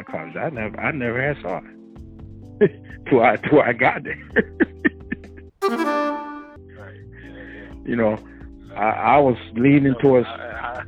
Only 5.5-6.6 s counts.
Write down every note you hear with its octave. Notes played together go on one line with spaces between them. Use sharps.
G4
A#3
E4
D4